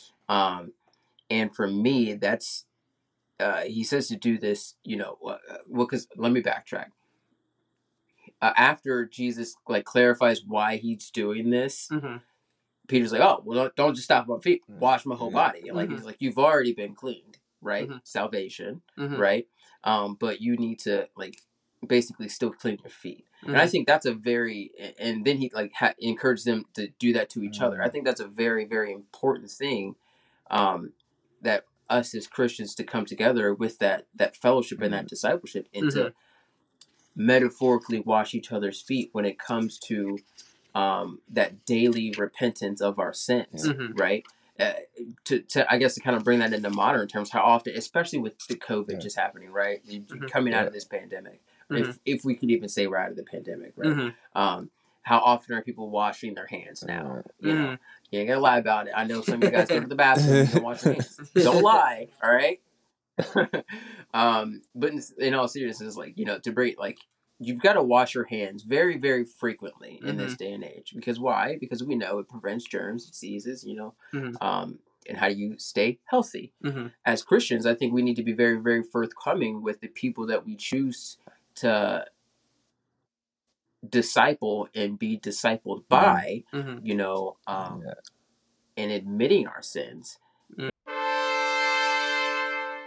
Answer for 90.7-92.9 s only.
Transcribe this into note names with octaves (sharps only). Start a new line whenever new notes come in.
D4 A4 C5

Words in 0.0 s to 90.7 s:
Um, and for me, that's uh, he says to do this, you know, uh, well, because let me backtrack. Uh, after Jesus like clarifies why he's doing this, Mhm. Peter's like, "Oh, well, don't, don't just stop my feet. Wash my whole Yeah. body." Like he's like, "You've already been cleaned, right? Mhm. Salvation, Mhm. right? Um, but you need to like basically still clean your feet." And I Mhm. think that's a very and then he like ha- encouraged them to do that to each other. I think that's a very very important thing um, that us as Christians to come together with that that fellowship and that discipleship and to metaphorically wash each other's feet when it comes to um, that daily repentance of our sins, Mhm. right? Uh, to, to I guess to kind of bring that into modern terms, how often, especially with the COVID Yeah. just happening, right? Mhm. Coming out Yeah. of this pandemic, if if we could even say we're out of the pandemic, right? Mhm. Um, how often are people washing their hands now? You know, Mhm. you ain't gonna lie about it. I know some of you guys go to the bathroom and wash your hands. Don't lie, all right? um, but in, in all seriousness, like you know, to break like you've got to wash your hands very, very frequently in this day and age. Because why? Because we know it prevents germs, diseases, you know, Mhm. um, and how do you stay healthy? Mhm. As Christians, I think we need to be very, very forthcoming with the people that we choose to disciple and be discipled by, Mhm. you know, um, Yeah. and admitting our sins Mhm.